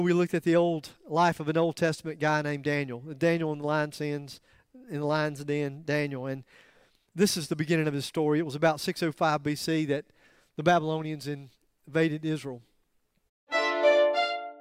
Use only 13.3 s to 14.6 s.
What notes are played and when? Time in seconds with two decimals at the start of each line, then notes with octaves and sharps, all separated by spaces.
13.53 D4 F4 A4 E5
13.84 D5
14.15 F5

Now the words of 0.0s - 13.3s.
we looked at the old life of an Old Testament guy named Daniel. Daniel in the lion's sins, in the lion's den, Daniel. And this is the beginning of his story. It was about 605 BC that the Babylonians invaded Israel.